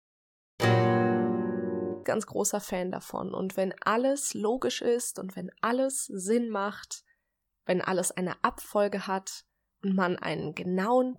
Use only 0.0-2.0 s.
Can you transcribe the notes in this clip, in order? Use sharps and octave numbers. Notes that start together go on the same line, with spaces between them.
G2 A#2 F#3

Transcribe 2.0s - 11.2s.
ganz großer Fan davon. Und wenn alles logisch ist und wenn alles Sinn macht, wenn alles eine Abfolge hat und man einen genauen